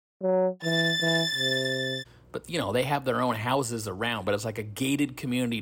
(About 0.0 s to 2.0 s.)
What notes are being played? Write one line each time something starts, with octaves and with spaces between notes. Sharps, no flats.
F#3
E3 A6
E3
C3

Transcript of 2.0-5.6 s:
but you know, they have their own houses around, but it's like a gated community